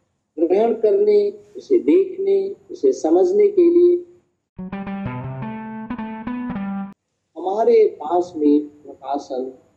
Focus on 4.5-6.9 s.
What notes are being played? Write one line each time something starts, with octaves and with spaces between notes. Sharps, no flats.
F#3
G3
G3
B2
C3
A3
B3
A3
B3
F#3
G3